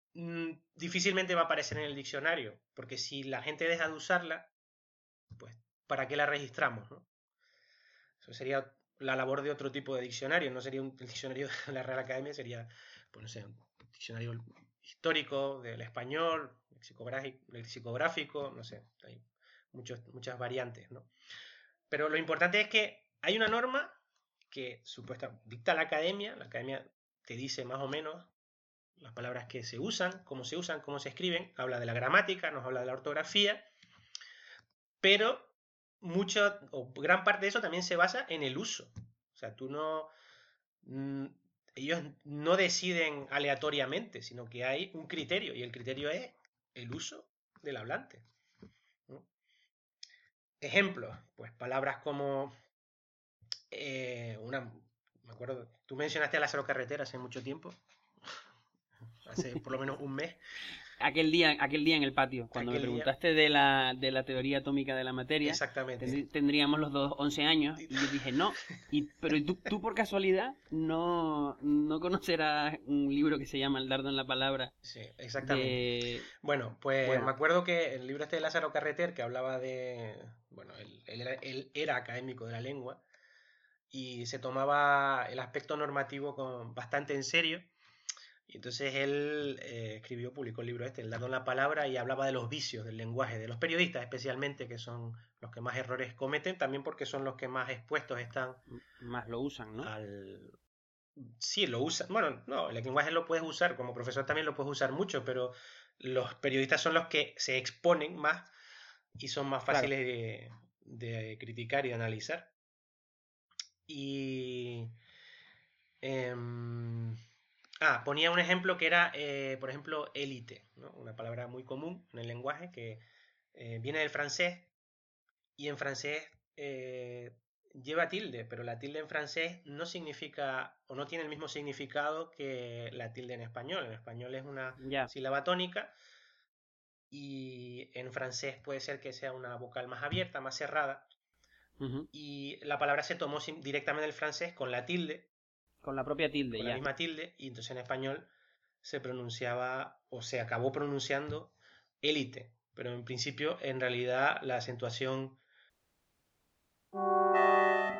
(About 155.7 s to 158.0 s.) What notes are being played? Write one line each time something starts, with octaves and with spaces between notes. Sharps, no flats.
G3 F#4
D#5 E5 A5